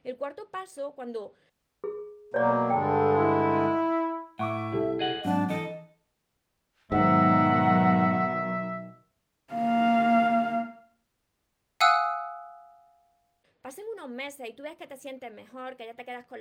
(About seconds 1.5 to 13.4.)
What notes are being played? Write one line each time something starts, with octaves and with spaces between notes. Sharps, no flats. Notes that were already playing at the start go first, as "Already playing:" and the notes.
G#4
B2 F#3 A#3 C#5 D5
G2 D3 G#3 A4 G5
E4
A2 E5 F#5 C#6 D6
C2 E4 G4 A4
G#4 D#5 F#5
G#2 F#3 C4 D4 F#5
E3 A4 D#5
G#2 B2 D#3 F#3 E5 F#5
A#3 F5
F5 F#5 G#5 D#6 E6 F#6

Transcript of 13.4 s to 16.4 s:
pasen unos meses y tú ves que te sientes mejor, que ya te quedas con